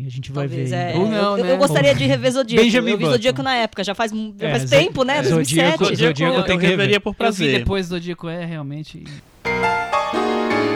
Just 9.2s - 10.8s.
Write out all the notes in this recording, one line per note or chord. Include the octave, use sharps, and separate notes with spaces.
B1 A#4 C7
F5 A5
D5 D#5 G#5 A5 C#6 D#6
A#3 D#4 F4 F#4 G#4
A2 D4 G#4 A6 C#7